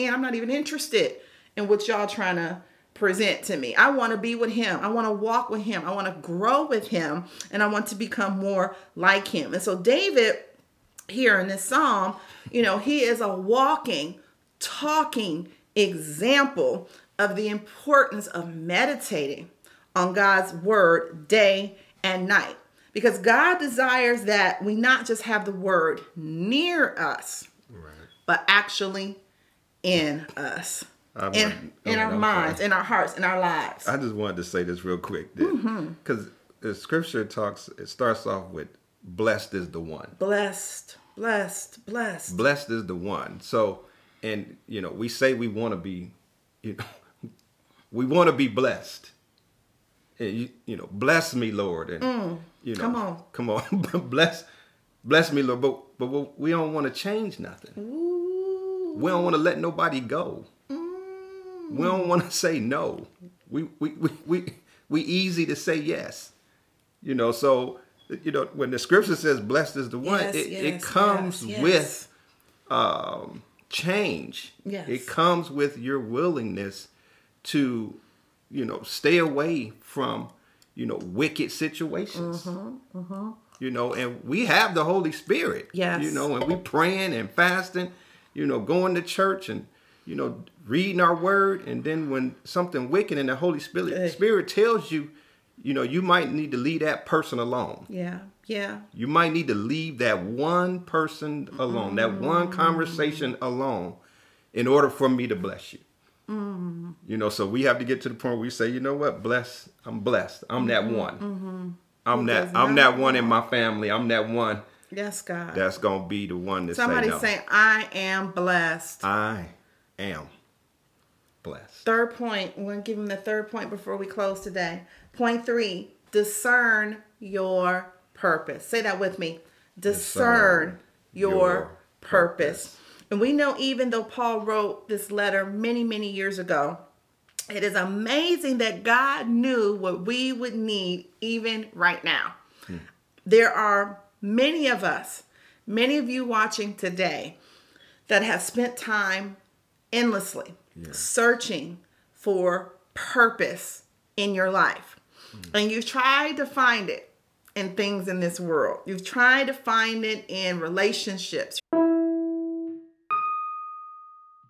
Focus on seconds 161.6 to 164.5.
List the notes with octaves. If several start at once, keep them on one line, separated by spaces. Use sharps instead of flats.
E4
D#6